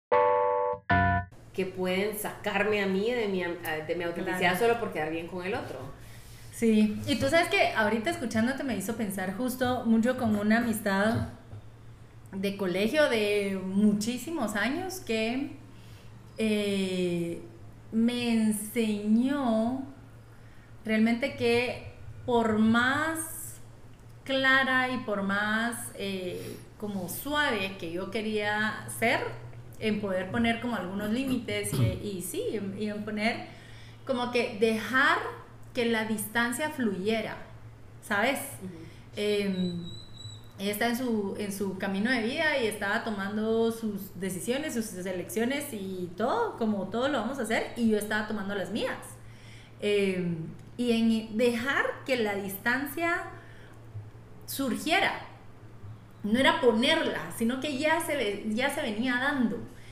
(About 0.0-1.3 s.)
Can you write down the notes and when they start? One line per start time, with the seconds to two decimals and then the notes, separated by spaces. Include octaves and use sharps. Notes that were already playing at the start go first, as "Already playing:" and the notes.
0.12 B4 D5 A5 B5 C#6
0.90 C2 F#2 F5 B5 F#6 A6